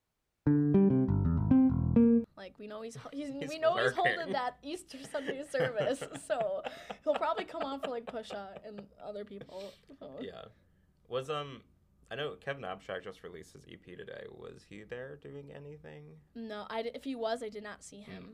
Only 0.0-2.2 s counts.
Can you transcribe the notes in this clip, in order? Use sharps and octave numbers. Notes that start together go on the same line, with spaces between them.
D3
G3
C3
G1
E2
G#1
C4
E1
A#3